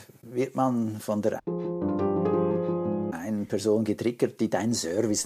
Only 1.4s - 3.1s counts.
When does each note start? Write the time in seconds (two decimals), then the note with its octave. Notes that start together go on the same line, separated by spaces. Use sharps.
1.47 F3 G#4
1.64 F3
1.81 G2
1.88 F4
1.99 G2 G4
2.16 F3
2.25 G#4
2.33 F3
2.51 F3
2.68 F3
2.85 G#2